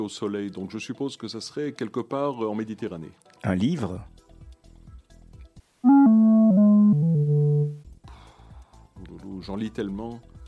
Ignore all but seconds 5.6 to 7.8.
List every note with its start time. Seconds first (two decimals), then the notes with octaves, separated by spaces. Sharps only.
5.84 B3
5.89 C#4
6.06 A3
6.50 F#3
6.57 G#3
6.93 D3
7.02 E3
7.15 D3
7.26 D3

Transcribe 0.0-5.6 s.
au soleil. Donc je suppose que ça serait quelque part en Méditerranée. Un livre?